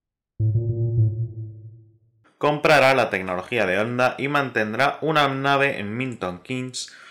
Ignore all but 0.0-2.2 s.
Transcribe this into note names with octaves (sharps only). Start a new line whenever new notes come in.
A2
A#2
A#2
A2